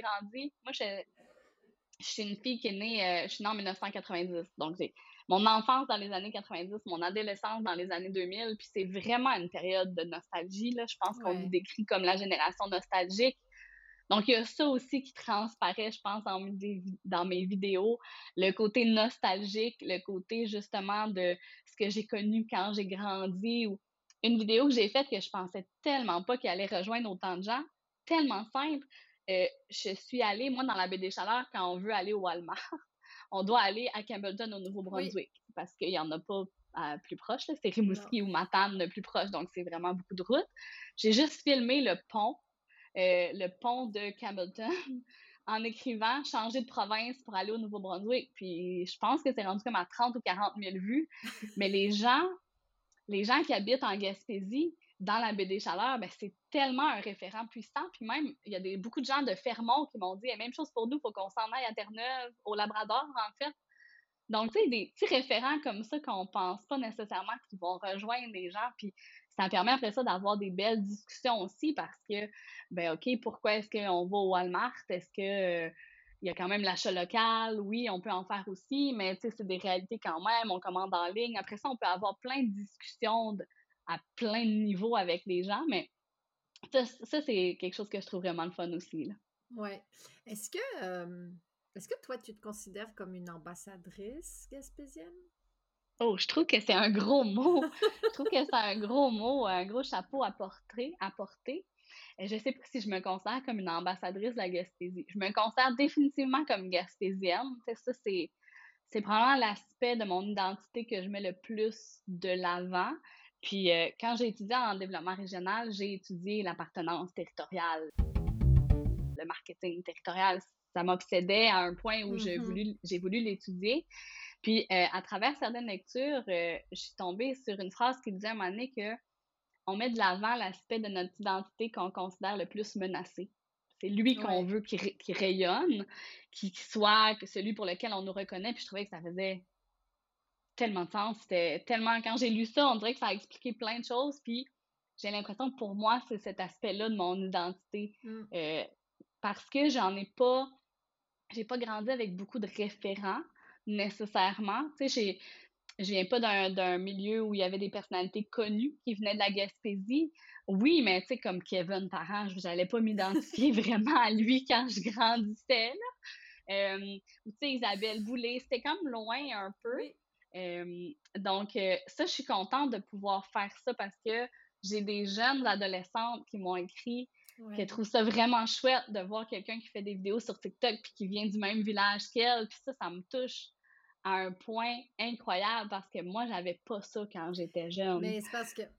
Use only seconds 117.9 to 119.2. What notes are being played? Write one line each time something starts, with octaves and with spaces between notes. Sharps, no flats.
D#2
E2
A2
C2
D3
D3
A1
C#2